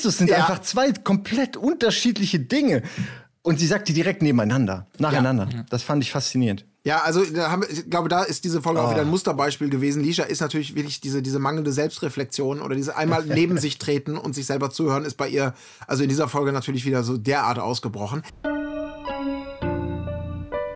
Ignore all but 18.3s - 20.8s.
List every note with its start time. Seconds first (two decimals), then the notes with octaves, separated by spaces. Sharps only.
18.44 D4 D#5
19.05 C#4 C#5 B5
19.62 F2 A#2 D#3 F3 D4
20.07 D5
20.52 B4 D5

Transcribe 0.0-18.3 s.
du, es sind Ja. einfach zwei komplett unterschiedliche Dinge. Und sie sagt die direkt nebeneinander, nacheinander. Das fand ich faszinierend. Ja, also haben, ich glaube, da ist diese Folge auch wieder ein Musterbeispiel gewesen. Lisha ist natürlich wirklich diese, diese mangelnde Selbstreflexion oder diese einmal neben sich treten und sich selber zuhören, ist bei ihr, also in dieser Folge natürlich wieder so derart ausgebrochen.